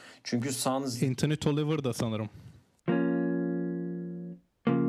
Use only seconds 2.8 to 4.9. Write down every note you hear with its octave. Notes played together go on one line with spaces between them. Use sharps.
F3 A#3 C#4
C#3 F3 A#3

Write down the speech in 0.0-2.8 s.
Çünkü Suns Anthony Tolliver da sanırım.